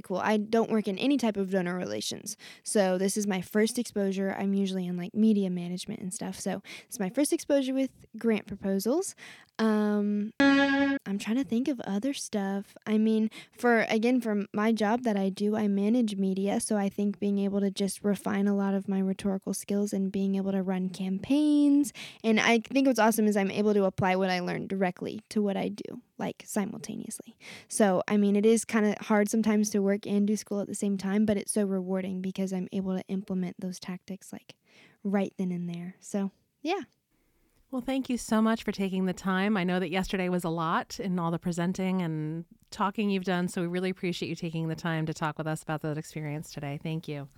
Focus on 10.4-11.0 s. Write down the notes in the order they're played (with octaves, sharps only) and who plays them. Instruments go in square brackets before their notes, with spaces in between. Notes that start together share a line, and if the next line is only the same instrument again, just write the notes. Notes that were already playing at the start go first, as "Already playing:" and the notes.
Already playing: [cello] C#4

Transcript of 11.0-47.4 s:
I'm trying to think of other stuff. I mean, for again, for my job that I do, I manage media, so I think being able to just refine a lot of my rhetorical skills and being able to run campaigns. And I think what's awesome is I'm able to apply what I learned directly to what I do, like simultaneously. So, I mean, it is kind of hard sometimes to work and do school at the same time, but it's so rewarding because I'm able to implement those tactics like right then and there. So, yeah. Well, thank you so much for taking the time. I know that yesterday was a lot in all the presenting and talking you've done, so we really appreciate you taking the time to talk with us about that experience today. Thank you.